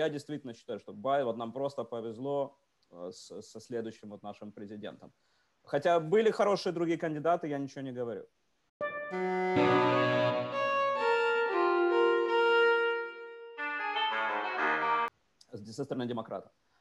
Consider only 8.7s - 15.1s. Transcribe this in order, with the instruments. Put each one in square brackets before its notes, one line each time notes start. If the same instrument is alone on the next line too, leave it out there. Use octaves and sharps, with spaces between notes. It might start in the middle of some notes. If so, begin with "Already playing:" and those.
[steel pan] D5
[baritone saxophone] F#3
[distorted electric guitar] B2 [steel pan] D4 C#5
[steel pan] C#5
[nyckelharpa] C#5
A#4 A5
F4 G4
A#4
A#4
[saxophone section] D4
G#4
A4
A2
G#2
F#4
D#2
A#3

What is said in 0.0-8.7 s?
Я действительно считаю, что Бай, вот нам просто повезло э, с, со следующим вот нашим президентом. Хотя были хорошие другие кандидаты, я ничего не говорю